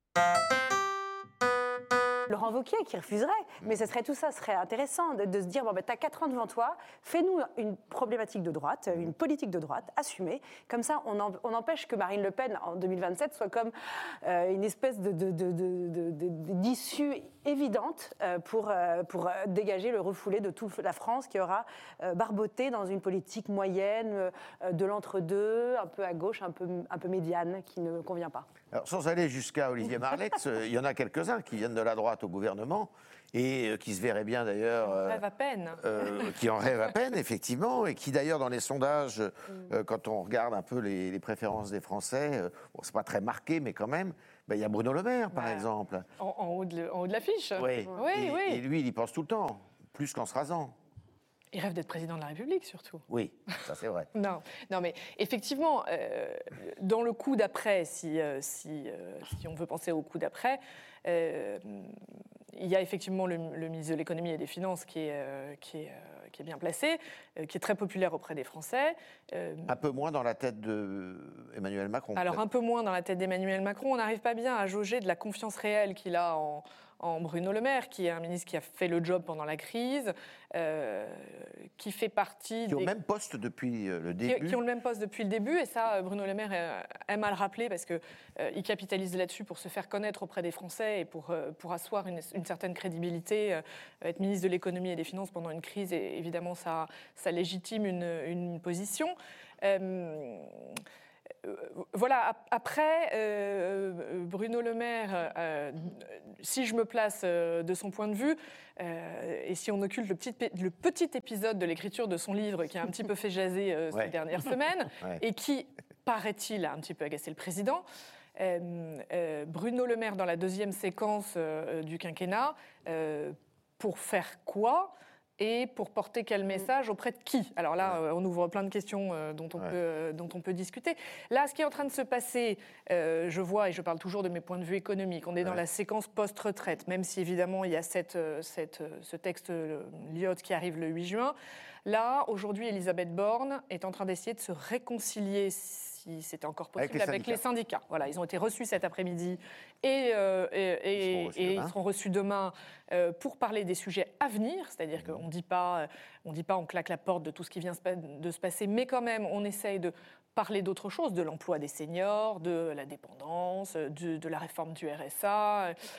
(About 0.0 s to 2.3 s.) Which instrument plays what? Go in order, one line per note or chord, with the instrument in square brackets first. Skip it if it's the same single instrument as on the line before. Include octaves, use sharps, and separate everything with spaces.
[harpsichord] F3
E5
C4
G4
B3
B3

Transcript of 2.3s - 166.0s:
Laurent Wauquiez qui refuserait. Mm. Mais ce serait tout ça, ce serait intéressant de, se dire bon, ben, tu as 4 ans devant toi, fais-nous une problématique de droite, une politique de droite assumée. Comme ça, on, on empêche que Marine Le Pen en 2027 soit comme euh, une espèce d'issue évidente euh, pour, euh, pour dégager le refoulé de toute la France qui aura barboté dans une politique moyenne de l'entre-deux, un peu à gauche, un peu, un peu médiane, qui ne convient pas. Alors, sans aller jusqu'à Olivier Marlex, il y en a quelques-uns qui viennent de la droite au gouvernement et euh, qui se verrait bien d'ailleurs. Euh, rêve à peine. Euh, qui en rêve à peine, effectivement, et qui d'ailleurs dans les sondages, mm. quand on regarde un peu les, préférences des Français, bon, c'est pas très marqué, mais quand même, ben, il y a Bruno Le Maire, par exemple. En, haut de, en, haut de, l'affiche. Oui, oui, oui. Et lui, il y pense tout le temps, plus qu'en se rasant. Il rêve d'être président de la République, surtout. Oui, ça c'est vrai. non, non, mais effectivement, euh, dans le coup d'après, si, euh, si, euh, si, on veut penser au coup d'après, il y a effectivement le, ministre de l'économie et des finances qui est, qui est, qui est bien placé, qui est très populaire auprès des Français. un peu moins dans la tête d'Emmanuel Macron. Alors un peu moins dans la tête d'Emmanuel Macron. On n'arrive pas bien à jauger de la confiance réelle qu'il a en, en Bruno Le Maire, qui est un ministre qui a fait le job pendant la crise, euh, qui fait partie. Qui ont le même poste depuis euh, le début. Qui, ont le même poste depuis le début, et ça, euh, Bruno Le Maire aime à le rappeler parce qu'il il capitalise là-dessus pour se faire connaître auprès des Français et pour, pour asseoir une, certaine crédibilité. être ministre de l'économie et des finances pendant une crise, et évidemment, ça, ça légitime une, une position. Euh, voilà, après, euh, Bruno Le Maire, euh, si je me place de son point de vue, et si on occulte le petit, le petit épisode de l'écriture de son livre qui a un petit peu fait jaser ces dernières semaines, et qui, paraît-il, a un petit peu agacé le président, Bruno Le Maire, dans la deuxième séquence du quinquennat, pour faire quoi et pour porter quel mm. message auprès de qui? Alors là, euh, on ouvre plein de questions euh, dont, on peut, euh, dont on peut discuter. Là, ce qui est en train de se passer, je vois, et je parle toujours de mes points de vue économiques, on est dans la séquence post-retraite, même si évidemment il y a cette, cette, ce texte Lyot qui arrive le 8 juin. Là, aujourd'hui, Elisabeth Borne est en train d'essayer de se réconcilier si c'était encore possible, avec, les, syndicats. Voilà, ils ont été reçus cet après-midi et, et, ils, seront reçus demain pour parler des sujets à venir, c'est-à-dire mmh. qu'on pas, on dit pas, on claque la porte de tout ce qui vient de se passer, mais quand même, on essaye de parler d'autre chose, de l'emploi des seniors, de la dépendance, de, la réforme du RSA.